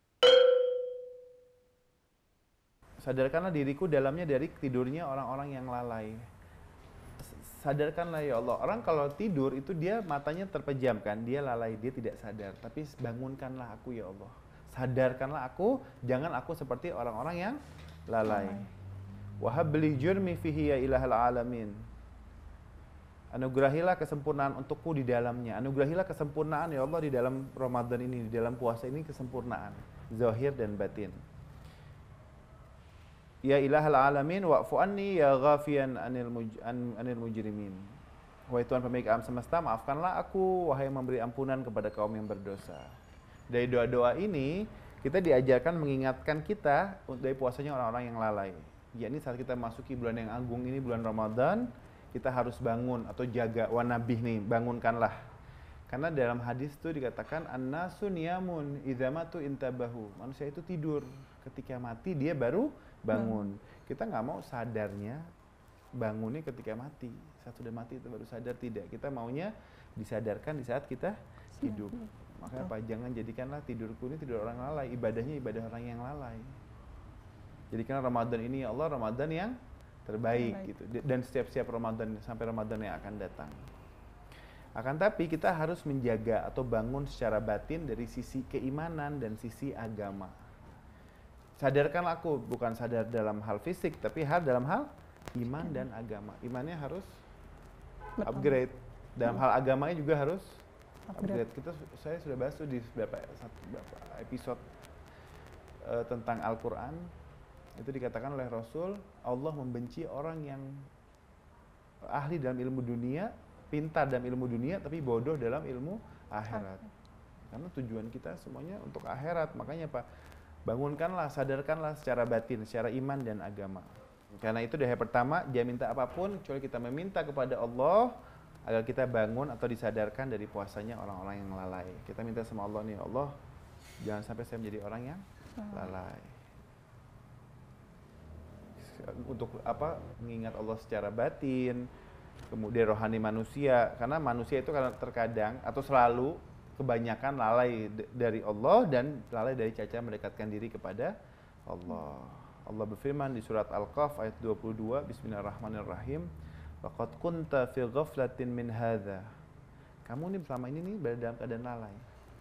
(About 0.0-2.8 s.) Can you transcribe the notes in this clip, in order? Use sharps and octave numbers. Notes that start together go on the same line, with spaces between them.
B4 C5